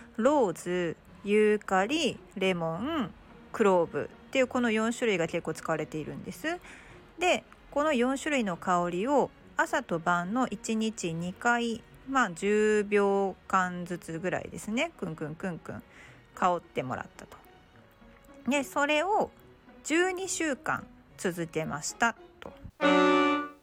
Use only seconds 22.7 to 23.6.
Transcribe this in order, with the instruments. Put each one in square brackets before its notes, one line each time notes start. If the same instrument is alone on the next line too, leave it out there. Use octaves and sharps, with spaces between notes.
[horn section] F#2 F#3 D4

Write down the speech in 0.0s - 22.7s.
ローズユーカリレモン クローブっていうこの4種類が結構使われているんです。でこの4種類の香りを朝と晩の1日2回まあ10秒間ずつぐらいですねくんくんくんくん 香ってもらったと。でそれを 12週間続けましたと。